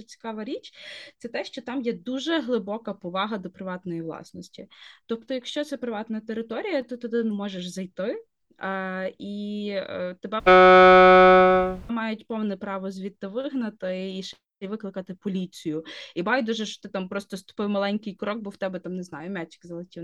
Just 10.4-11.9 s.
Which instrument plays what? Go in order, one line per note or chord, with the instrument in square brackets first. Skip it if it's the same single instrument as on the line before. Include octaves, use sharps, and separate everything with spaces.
[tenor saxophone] F#3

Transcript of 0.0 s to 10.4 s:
цікава річ, це те, що там є дуже глибока повага до приватної власності. Тобто, якщо це приватна територія, то туди не можеш зайти і е, тебе